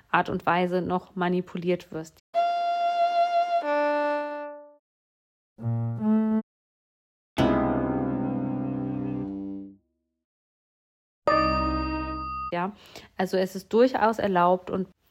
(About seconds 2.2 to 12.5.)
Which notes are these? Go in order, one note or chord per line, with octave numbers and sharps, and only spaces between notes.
F5
D4
A#2
A3
C#2 G2 C3 G#3 B3 E4
C2 D#4 D5 D#5 D#6